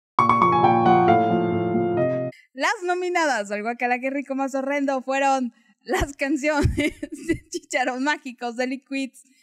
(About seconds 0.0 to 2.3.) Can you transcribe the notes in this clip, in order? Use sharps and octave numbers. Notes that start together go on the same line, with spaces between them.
A#2 C#6
C#6
F3 C#6
G#5
A#2 G5
F3 F#5
A2 F5
F3
A2
F3
C3 D#5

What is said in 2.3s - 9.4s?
las nominadas al que rico más horrendo fueron las canciones de Chicharos Mágicos de Liquids,